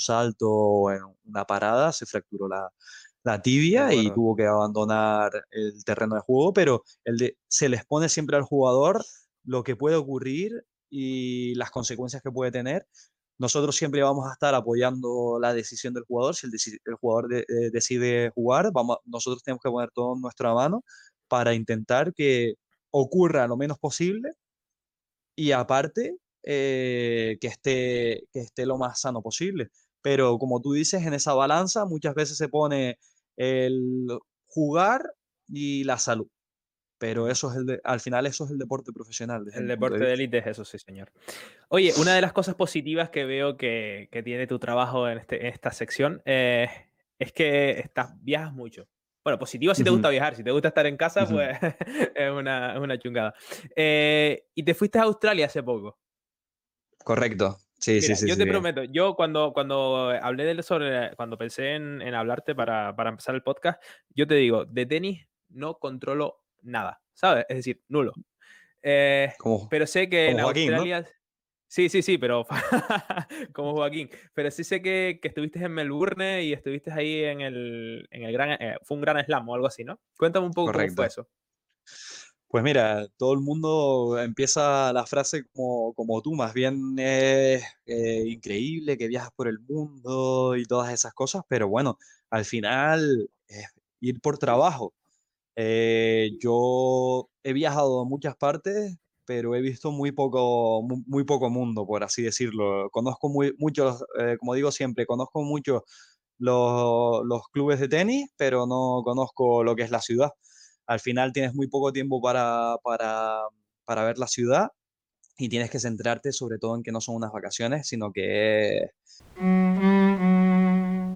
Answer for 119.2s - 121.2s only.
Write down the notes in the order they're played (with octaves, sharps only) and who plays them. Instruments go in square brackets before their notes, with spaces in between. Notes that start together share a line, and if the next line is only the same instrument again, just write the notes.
[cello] F#3
G3
F#3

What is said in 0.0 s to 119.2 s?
salto o en una parada, se fracturó la, la tibia y tuvo que abandonar el terreno de juego, pero el de, se les pone siempre al jugador lo que puede ocurrir y las consecuencias que puede tener. Nosotros siempre vamos a estar apoyando la decisión del jugador. Si el, el jugador eh, decide jugar, vamos, nosotros tenemos que poner todo en nuestra mano para intentar que ocurra lo menos posible y aparte eh, que, esté, que esté lo más sano posible. Pero como tú dices, en esa balanza muchas veces se pone el jugar y la salud. Pero eso es el al final eso es el deporte profesional. El deporte de élite es eso, sí, señor. Oye, una de las cosas positivas que veo que, que tiene tu trabajo en, este, esta sección eh, es que estás, viajas mucho. Bueno, positivo si te gusta viajar, si te gusta estar en casa, pues es una, una chungada. Eh, y te fuiste a Australia hace poco. Correcto. Sí, sí, sí. Yo te prometo, yo cuando, cuando hablé de sobre, cuando pensé en, en hablarte para, para, empezar el podcast, yo te digo, de tenis no controlo nada, ¿sabes? Es decir, nulo. Eh, pero sé que en Australia. Sí, sí, sí, pero como Joaquín. Pero sí sé que, que, estuviste en Melbourne y estuviste ahí en el, en el gran. Eh, fue un gran slam o algo así, ¿no? Cuéntame un poco cómo fue eso. Pues mira, todo el mundo empieza la frase como, como tú, más bien es eh, increíble que viajas por el mundo y todas esas cosas, pero bueno, al final es ir por trabajo. Eh, yo he viajado a muchas partes, pero he visto muy poco, muy, poco mundo, por así decirlo. Conozco muy, muchos, eh, como digo siempre, conozco mucho los, los clubes de tenis, pero no conozco lo que es la ciudad al final tienes muy poco tiempo para, para, ver la ciudad y tienes que centrarte sobre todo en que no son unas vacaciones, sino que,